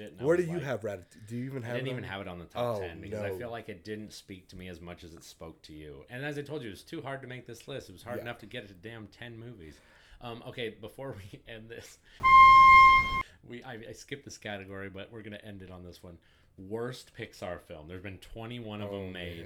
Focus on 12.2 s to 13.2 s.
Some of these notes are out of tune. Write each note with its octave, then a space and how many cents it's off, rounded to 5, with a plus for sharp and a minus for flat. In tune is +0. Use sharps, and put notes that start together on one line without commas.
C6 +25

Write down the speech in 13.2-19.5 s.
we I, I skipped this category, but we're going to end it on this one. Worst Pixar film. There's been 21 of them Oh, made.